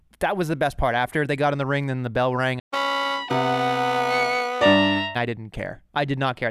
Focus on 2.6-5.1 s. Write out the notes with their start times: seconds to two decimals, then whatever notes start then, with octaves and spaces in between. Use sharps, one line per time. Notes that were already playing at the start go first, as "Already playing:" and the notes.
2.73 C#4 B5
3.31 C3 B3 F#5
4.08 C#7
4.61 G2 D5 E5 A#5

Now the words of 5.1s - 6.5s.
I didn't care. I did not care.